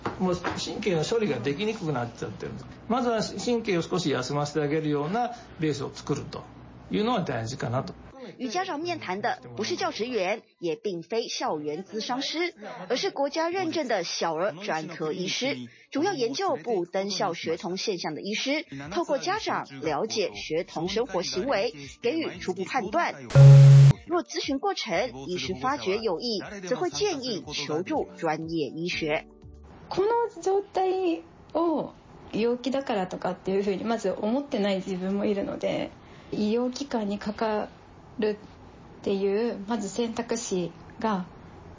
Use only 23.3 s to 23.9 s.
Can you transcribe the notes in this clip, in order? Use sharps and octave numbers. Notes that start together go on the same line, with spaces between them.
C#3